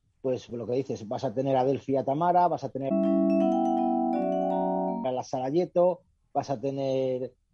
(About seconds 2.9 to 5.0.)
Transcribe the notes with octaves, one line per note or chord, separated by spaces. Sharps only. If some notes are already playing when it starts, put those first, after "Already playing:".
Already playing: G3 C#4 E4 E5
G3 C#4 E4
E5
B3 E4 F#5
G5
F#5
B3 E4 F#5
F#3 C#4 F#4 D5
E5
F#5
G5
F#3 C#4 F#4 A#5
A#3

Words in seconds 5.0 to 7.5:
a la Sarayeto, vas a tener